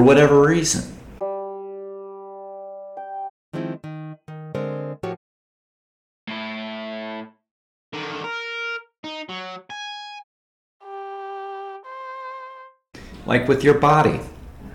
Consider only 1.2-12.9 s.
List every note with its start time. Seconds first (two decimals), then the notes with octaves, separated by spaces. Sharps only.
1.21 G3
2.97 G5
3.53 D#3 F3 G#3 C4 E4
3.84 D#3
4.28 D#3
4.55 D3 G#3 C4 A#4 C5
5.03 A2 F3 F#4 G4 A#4 C#5
6.28 A2 E4
7.93 D3 D#3
8.24 A#4
9.04 D#4
9.29 F#3
9.70 G#5
10.84 G4
11.85 C5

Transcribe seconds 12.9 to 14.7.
Like with your body,